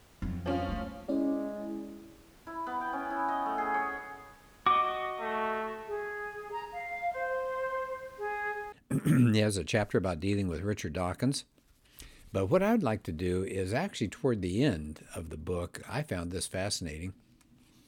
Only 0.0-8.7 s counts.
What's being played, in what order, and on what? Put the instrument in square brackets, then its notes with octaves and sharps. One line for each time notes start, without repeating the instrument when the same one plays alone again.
[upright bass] F2 F#3
[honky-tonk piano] F3 C#4 F4
[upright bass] G#3 A3
[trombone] G#3 [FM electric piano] C#4 E4 D5
[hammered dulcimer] E4
B3
G5
C#4
E4
D#5
A3
G#4
C#5
[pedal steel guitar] F#4 D#5 [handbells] D6
[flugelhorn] A3
[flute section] G#4
A#5
F5
C5
G#4